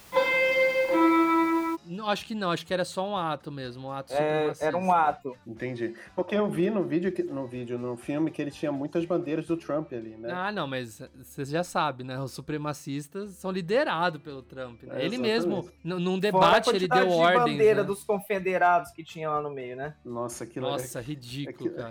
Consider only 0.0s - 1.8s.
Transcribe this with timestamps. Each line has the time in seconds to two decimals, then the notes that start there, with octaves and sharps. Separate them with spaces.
0.14 C5
0.91 E4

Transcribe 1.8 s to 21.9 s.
Não, acho que não, acho que era só um ato mesmo, um ato É, supremacista. era um ato. Entendi. Porque eu vi no vídeo, que- no vídeo, no filme, que ele tinha muitas bandeiras do Trump ali, né? Ah, não, mas você já sabe, né? Os supremacistas são liderados pelo Trump, né? É, ele mesmo, num a debate, ele deu de ordens. bandeira né? dos confederados que tinha lá no meio, né? Nossa, aquilo Nossa, é, ridículo, é, cara.